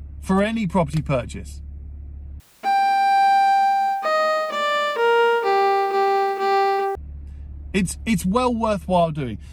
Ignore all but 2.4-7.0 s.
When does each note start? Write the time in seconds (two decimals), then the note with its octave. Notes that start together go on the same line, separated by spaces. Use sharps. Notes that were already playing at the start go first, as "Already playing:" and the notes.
2.64 G5
4.03 D#5
4.51 D5
4.98 A#4
5.45 G4
5.92 G4
6.38 G4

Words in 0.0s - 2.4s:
for any property purchase.